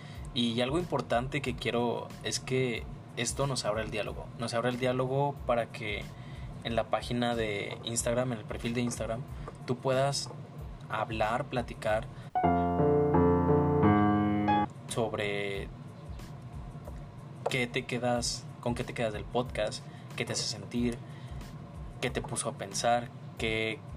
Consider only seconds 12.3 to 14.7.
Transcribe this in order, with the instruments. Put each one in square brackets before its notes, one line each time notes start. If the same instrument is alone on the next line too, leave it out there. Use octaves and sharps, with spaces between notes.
[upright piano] F#5
F2 F5
D3
F2
D3
G#2
G#5